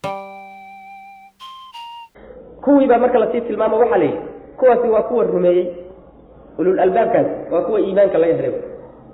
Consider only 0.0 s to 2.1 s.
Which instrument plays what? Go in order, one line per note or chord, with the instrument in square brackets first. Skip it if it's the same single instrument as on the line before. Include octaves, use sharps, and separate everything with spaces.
[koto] G3 [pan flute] G5
[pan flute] C6
A#5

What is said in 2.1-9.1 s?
kuwii baa marka la sii tilmaamo waxaa la yidhi kuwaasi waa kuwa rumeeyey ulul albaabkaasi waa kuwa iimaanka laga helay.